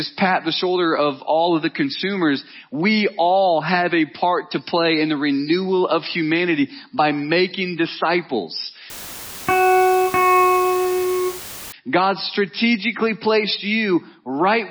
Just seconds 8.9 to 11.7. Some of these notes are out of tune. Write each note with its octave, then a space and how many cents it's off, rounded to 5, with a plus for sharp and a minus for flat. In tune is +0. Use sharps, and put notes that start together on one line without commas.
F#4 +5
F#4 -20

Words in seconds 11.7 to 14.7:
God strategically placed you right